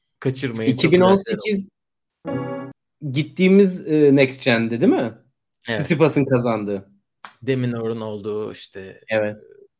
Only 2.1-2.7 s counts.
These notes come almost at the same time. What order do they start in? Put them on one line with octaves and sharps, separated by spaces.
E3 C#4 B3 C3